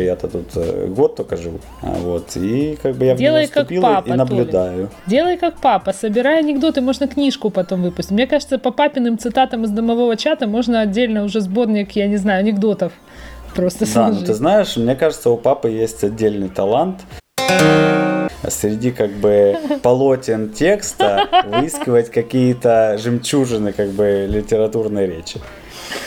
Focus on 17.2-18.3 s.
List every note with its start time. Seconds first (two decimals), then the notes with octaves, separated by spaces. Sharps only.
17.38 C4
17.48 F#3
17.59 D#3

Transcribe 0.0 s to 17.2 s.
Я-то тут год только живу. А вот. И как бы я Делай в него вступил как папа, и наблюдаю. Толя. Делай как папа. Собирай анекдоты, можно книжку потом выпустить. Мне кажется, по папиным цитатам из домового чата можно отдельно уже сборник, я не знаю, анекдотов просто Да, сложить. ну ты знаешь, мне кажется, у папы есть отдельный талант